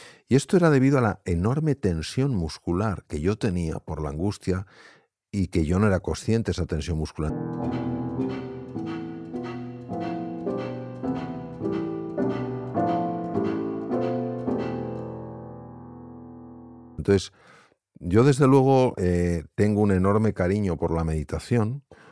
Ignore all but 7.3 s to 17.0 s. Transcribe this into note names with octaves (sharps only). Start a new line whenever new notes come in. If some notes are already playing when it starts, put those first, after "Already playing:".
Already playing: E1 E2 D3
F1 E2 B2
C3 G3 B3
A2 E3 B3
B2 B3 F4
B1 A2 F3 B3 E4
B2 G3 D4 G4 C5
D2 C3 E3 B3 E4
A2 E3 G3
C2 B2 G3 D4
A2 F3 B3 D4
A1 A2 G3
B2 B3 F4 A4 C5
E2 B2 A3 C4 G4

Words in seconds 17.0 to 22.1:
Entonces, yo desde luego eh, tengo un enorme cariño por la meditación